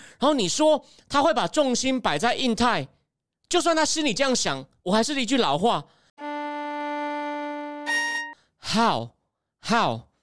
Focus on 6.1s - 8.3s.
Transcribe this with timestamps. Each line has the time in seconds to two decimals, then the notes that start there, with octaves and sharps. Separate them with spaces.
6.20 D4
7.87 A#5